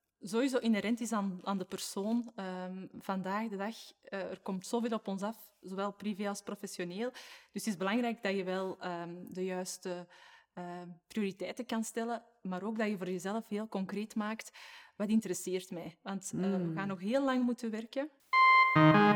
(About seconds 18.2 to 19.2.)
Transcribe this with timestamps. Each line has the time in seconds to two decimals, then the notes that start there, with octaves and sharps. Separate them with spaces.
18.33 C6
18.76 D#3
18.94 G#3